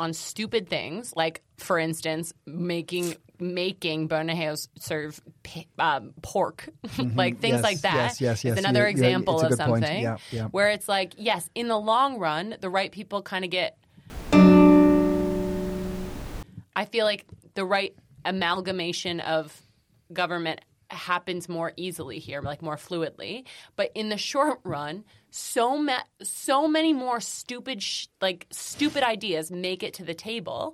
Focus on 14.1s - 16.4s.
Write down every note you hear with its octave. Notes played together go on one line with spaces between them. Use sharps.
F#3 G#3 C4 D4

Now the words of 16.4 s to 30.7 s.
I feel like the right amalgamation of government happens more easily here, like more fluidly. But in the short run, so ma- so many more stupid, sh- like stupid ideas make it to the table